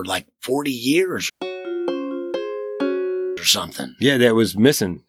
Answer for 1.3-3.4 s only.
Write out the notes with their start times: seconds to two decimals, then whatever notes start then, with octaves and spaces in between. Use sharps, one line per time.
1.41 F#4 C#5
1.65 F4
1.88 C#4 C5
2.11 F4
2.34 G#4 C5
2.80 C#4 F#4